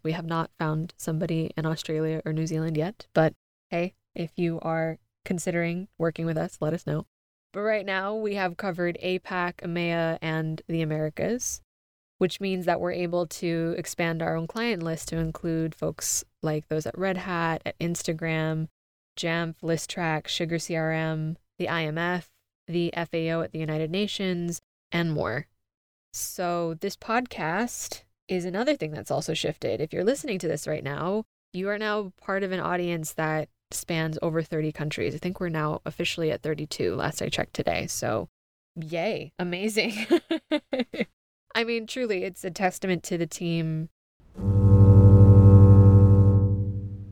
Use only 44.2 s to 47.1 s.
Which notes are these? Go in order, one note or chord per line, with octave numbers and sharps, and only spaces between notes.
A1 G2